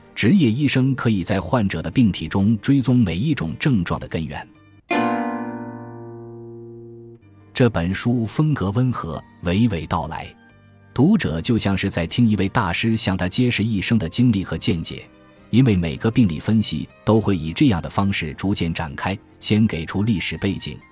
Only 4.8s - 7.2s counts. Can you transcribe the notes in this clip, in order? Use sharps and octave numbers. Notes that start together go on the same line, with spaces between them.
A#2 B3 D4 F4